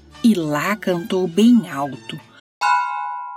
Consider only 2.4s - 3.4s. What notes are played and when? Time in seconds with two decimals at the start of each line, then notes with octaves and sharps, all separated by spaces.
2.61 G#5 B5 C6 F6 F#6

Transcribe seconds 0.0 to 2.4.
e lá cantou bem alto,